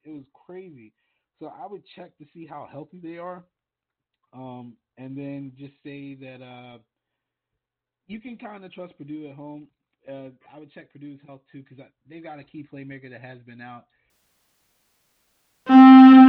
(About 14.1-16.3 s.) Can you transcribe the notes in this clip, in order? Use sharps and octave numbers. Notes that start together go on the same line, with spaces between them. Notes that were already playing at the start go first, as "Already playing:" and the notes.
C4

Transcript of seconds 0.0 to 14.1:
It was crazy. So I would check to see how healthy they are. Um, and then just say that uh, you can kind of trust Purdue at home. Uh, I would check Purdue's health too because they've got a key playmaker that has been out.